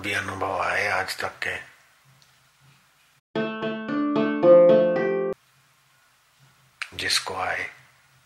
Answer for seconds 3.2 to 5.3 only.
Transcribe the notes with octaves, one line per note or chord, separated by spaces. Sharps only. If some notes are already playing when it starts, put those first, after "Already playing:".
A3
A3
D4
A3
F3
A3
G4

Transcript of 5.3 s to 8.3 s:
जिसको आए,